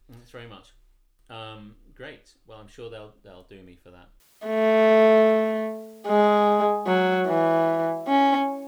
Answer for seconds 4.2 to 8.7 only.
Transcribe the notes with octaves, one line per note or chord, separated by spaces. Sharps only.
A3
G#3
F#3
E3
C#4